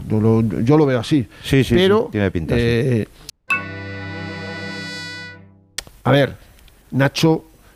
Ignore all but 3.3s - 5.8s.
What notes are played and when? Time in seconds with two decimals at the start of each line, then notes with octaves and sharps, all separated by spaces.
3.50 G2 E3 B4 C#6 F#6 C#7 E7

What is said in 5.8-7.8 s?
a ver, Nacho